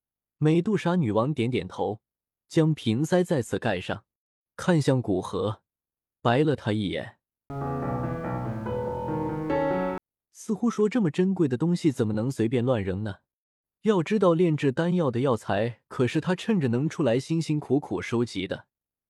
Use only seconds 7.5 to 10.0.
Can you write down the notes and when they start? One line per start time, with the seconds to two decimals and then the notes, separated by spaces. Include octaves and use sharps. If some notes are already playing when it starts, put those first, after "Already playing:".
Already playing: C#3
7.61 E2
7.82 B1
8.03 E3
8.24 B1
8.45 A2
8.66 E1 B4
8.87 E1
9.08 D#3
9.29 D#3
9.50 C#4 A4
9.71 F#3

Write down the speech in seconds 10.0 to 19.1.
似乎说：“这么珍贵的东西怎么能随便乱扔呢？要知道，炼制丹药的药材可是他趁着能出来辛辛苦苦收集的，